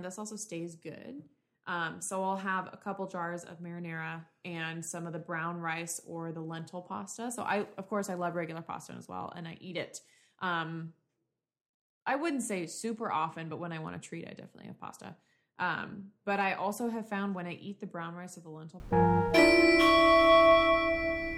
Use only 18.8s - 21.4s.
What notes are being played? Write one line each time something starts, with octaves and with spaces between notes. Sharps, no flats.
G2 F3 A#4 G#5
D4 E4 F4 E5 B6 D7
C#6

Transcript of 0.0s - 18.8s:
This also stays good. Um, so I'll have a couple jars of marinara and some of the brown rice or the lentil pasta. So I of course I love regular pasta as well, and I eat it. Um, I wouldn't say super often, but when I want a treat, I definitely have pasta. Um, but I also have found when I eat the brown rice or the lentil